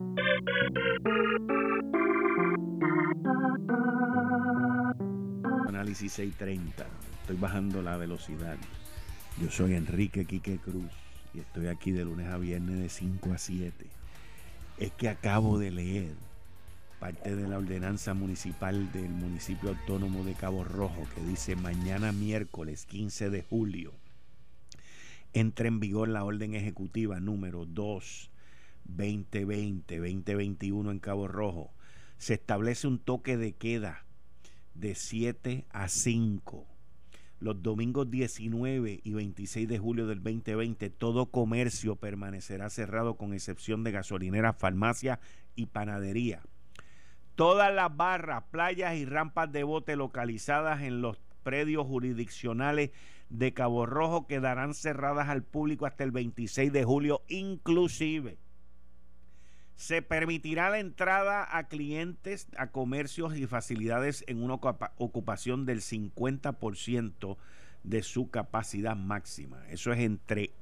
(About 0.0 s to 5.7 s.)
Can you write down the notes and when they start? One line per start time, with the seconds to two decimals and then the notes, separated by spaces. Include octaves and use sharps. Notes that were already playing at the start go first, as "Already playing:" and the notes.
Already playing: B2 F#3
0.17 C2 C5 D5
0.47 B4 C#5
0.61 C2
0.76 A#4 C5
1.05 A3 G#4 A#4
1.49 C#4 G4 A4
1.93 E4 F4 G4
2.38 F3
2.81 D#3 D#4 F4
3.25 G3 C4
3.69 A#3 B3
4.13 G#2
4.57 B2
5.00 G3
5.44 A#3 C4